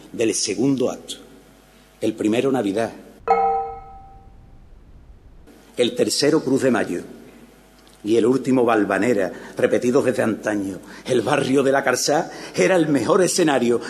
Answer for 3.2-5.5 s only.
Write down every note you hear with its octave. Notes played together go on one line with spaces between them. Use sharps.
A#4 G5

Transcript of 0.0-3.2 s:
del segundo acto. El primero Navidad,